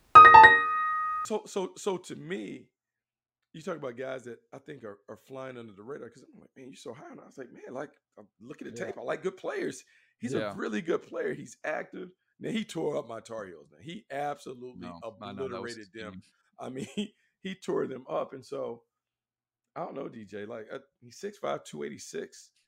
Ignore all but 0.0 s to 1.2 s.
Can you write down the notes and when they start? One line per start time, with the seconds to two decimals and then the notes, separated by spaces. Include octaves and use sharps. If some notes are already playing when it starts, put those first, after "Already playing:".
0.15 D#6
0.25 A#6
0.34 A5
0.44 A#6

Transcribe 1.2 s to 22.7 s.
So so so to me, you talk about guys that I think are, are flying under the radar because I'm like, man, you're so high. And I was like, man, like look at the yeah. tape. I like good players. He's yeah. a really good player. He's active. Now he tore up my Tar Heels. Now he absolutely no, obliterated them. I mean, he, he tore them up, and so I don't know, DJ. Like uh, he's 6'5", 286.